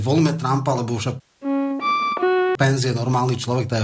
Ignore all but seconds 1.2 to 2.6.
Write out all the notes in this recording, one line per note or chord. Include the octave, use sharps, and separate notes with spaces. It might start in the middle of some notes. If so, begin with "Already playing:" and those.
C#4
D6
F#4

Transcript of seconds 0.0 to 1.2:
voľme Trumpa, lebo však